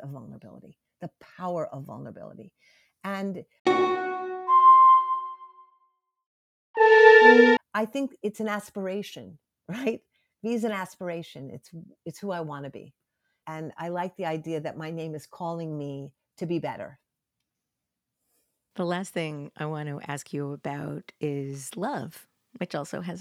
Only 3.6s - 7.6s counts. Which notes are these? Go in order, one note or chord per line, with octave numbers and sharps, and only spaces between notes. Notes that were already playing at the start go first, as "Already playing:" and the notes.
F#4
C6
A4 A#4 A5
B3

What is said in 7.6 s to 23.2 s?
I think it's an aspiration, right? V is an aspiration. It's it's who I want to be. And I like the idea that my name is calling me to be better. The last thing I want to ask you about is love, which also has